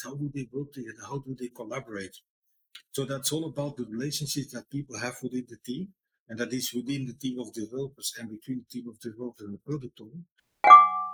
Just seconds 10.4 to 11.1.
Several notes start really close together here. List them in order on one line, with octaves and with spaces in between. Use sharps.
G#5 F#5 D6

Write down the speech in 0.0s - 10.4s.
How do they work together? How do they collaborate? So that's all about the relationships that people have within the team. And that is within the team of developers and between the team of developers and the product owner.